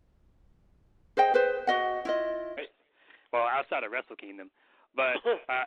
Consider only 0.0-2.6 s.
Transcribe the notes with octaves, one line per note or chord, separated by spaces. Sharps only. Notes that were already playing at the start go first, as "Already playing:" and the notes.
G#4 C5 D#5 G5
G#4 B4 C5
F#4 D#5 F#5
E4 F4 D#5